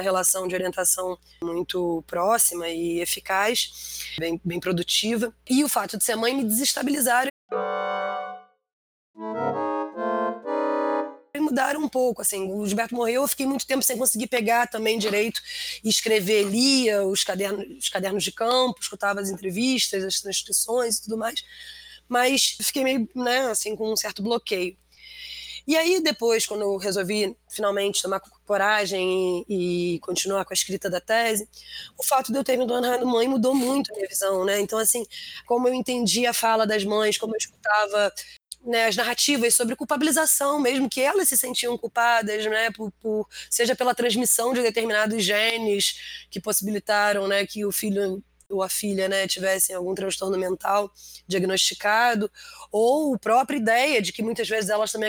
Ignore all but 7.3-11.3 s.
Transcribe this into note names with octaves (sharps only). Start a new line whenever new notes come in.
G3 A4 B4 C5 F#5 C#6 D6
A3 E4
G#2 C#3 B3 A#4 E5
D#4 G#4 C#5
A3 A#3 F4 C5
C#4 D#4 G#4 B4 D5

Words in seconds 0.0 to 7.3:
relação de orientação muito próxima e eficaz, bem, bem produtiva. E o fato de ser mãe me desestabilizaram